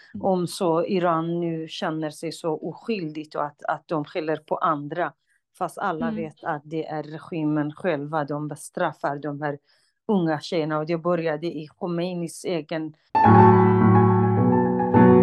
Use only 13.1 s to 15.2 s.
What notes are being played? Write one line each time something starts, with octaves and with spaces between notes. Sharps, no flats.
A5
A2 F#3 G#5
G#5
A5
B5
B5
A2 F#3
G#5
A5
G#5
B2 F#3 G#5
A5
G#5
G#5
B2 F#3 A5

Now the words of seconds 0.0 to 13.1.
Om så Iran nu känner sig så oskyldigt och att, att de skyller på andra. Fast alla mm. vet att det är regimen själva, de bestraffar de här unga tjejerna. Och det började i Khomeinis egen